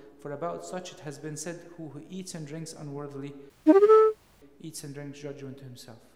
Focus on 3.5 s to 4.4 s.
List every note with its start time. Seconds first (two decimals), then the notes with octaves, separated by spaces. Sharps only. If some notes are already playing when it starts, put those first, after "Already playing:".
3.67 D#4
3.74 G4
3.80 G#4
3.87 A4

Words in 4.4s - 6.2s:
eats and drinks judgment to himself.